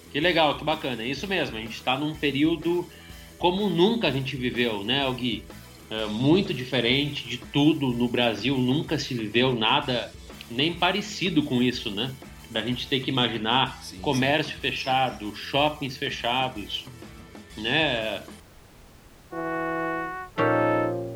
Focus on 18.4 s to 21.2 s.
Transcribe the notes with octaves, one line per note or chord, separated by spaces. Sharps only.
E3 F#4
A#2 F3 C#4 D#4 G4 A4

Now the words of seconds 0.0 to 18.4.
Que legal, que bacana. É isso mesmo. A gente está num período como nunca a gente viveu, né, Gui? É muito diferente de tudo no Brasil. Nunca se viveu nada nem parecido com isso, né? Da gente ter que imaginar sim, comércio sim. fechado, shoppings fechados, né?